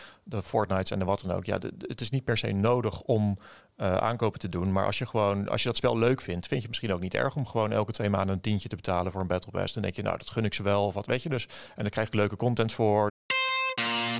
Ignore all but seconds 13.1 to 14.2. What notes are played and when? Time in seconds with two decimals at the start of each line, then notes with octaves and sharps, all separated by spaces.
13.31 C5
13.78 A#2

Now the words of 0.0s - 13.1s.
de Fortnites en de wat dan ook. Ja, de, het is niet per se nodig om eh, aankopen te doen. Maar als je gewoon, als je dat spel leuk vindt, vind je het misschien ook niet erg om gewoon elke twee maanden een tientje te betalen voor een Battle Pass. Dan denk je, nou, dat gun ik ze wel, of wat weet je dus. En dan krijg je leuke content voor.